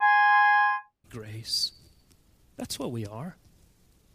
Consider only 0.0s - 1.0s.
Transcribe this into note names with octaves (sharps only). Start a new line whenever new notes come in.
G#5 C6